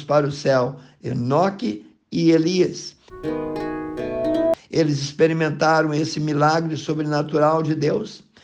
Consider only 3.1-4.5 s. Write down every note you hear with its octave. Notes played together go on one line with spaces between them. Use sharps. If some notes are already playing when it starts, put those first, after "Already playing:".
Already playing: F#4
D#3 G#3 B3
F#4 G#4
B2 A3
D#4
E4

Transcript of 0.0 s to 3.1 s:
para o céu, Enoque e Elias.